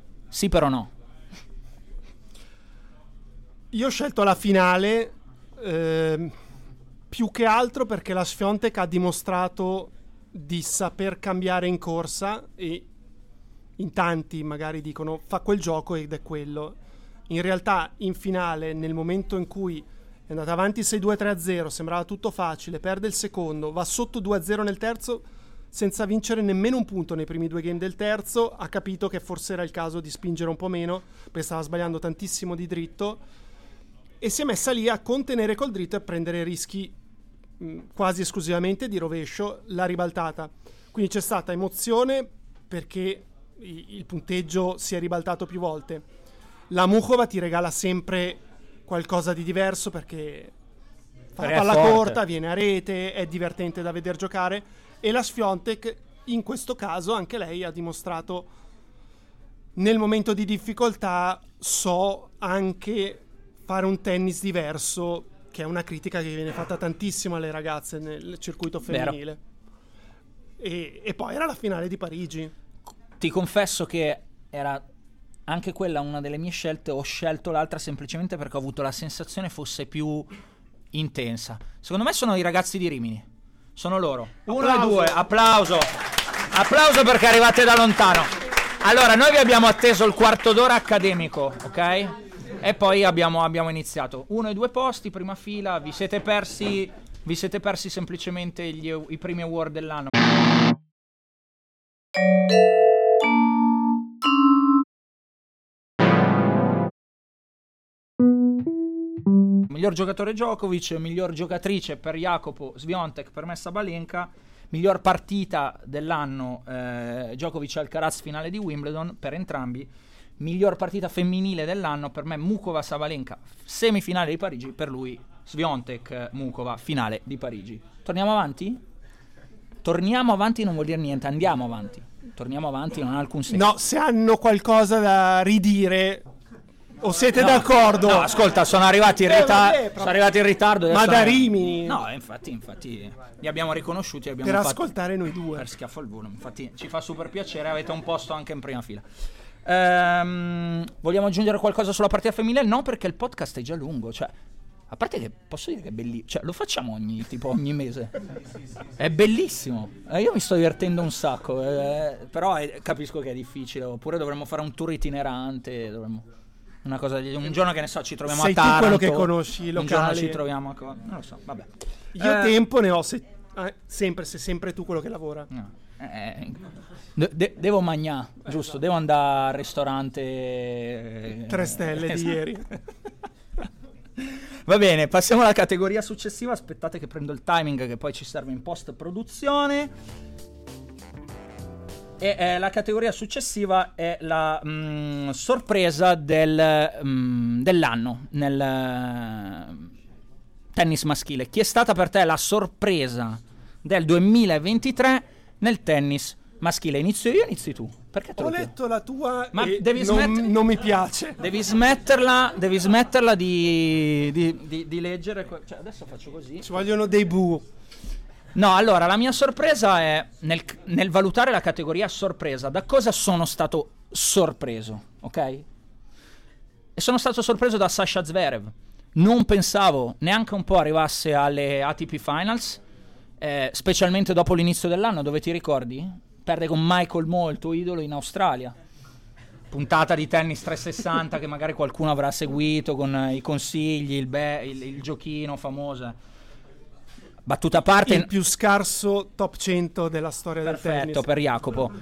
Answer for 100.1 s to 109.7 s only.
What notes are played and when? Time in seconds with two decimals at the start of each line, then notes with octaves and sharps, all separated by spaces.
100.14 E2 A#2
102.14 F#3 C#5 D5
102.49 A4 B4 E5 F5
103.20 A#3 D4 A5
104.22 C#4 D4 C6 E6
105.99 A2 C#3 F3 G3 G#3 B3
108.20 B3
108.67 E4
109.26 G3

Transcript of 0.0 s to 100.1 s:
sì però no. Io ho scelto la finale eh, più che altro perché la Sfiontek ha dimostrato di saper cambiare in corsa e in tanti magari dicono fa quel gioco ed è quello. In realtà in finale, nel momento in cui è andata avanti 6-2-3-0, sembrava tutto facile, perde il secondo, va sotto 2-0 nel terzo senza vincere nemmeno un punto nei primi due game del terzo, ha capito che forse era il caso di spingere un po' meno, perché stava sbagliando tantissimo di dritto, e si è messa lì a contenere col dritto e a prendere rischi mh, quasi esclusivamente di rovescio, la ribaltata. Quindi c'è stata emozione perché il punteggio si è ribaltato più volte. La Mukova ti regala sempre qualcosa di diverso perché fa la palla corta, viene a rete, è divertente da vedere giocare e la Sfiontek in questo caso anche lei ha dimostrato nel momento di difficoltà so anche fare un tennis diverso che è una critica che viene fatta tantissimo alle ragazze nel circuito femminile e, e poi era la finale di Parigi ti confesso che era anche quella una delle mie scelte ho scelto l'altra semplicemente perché ho avuto la sensazione fosse più intensa secondo me sono i ragazzi di Rimini sono loro. Uno e due, applauso. Applauso perché arrivate da lontano. Allora, noi vi abbiamo atteso il quarto d'ora accademico, ok? E poi abbiamo, abbiamo iniziato. Uno e due posti, prima fila, vi siete persi vi siete persi semplicemente gli, i primi award dell'anno.